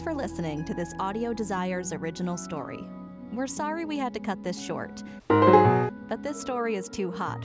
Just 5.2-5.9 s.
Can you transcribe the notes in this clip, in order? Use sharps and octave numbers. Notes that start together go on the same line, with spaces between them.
G#2 A#4
C5
F#3
G#4
B2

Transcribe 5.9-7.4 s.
but this story is too hot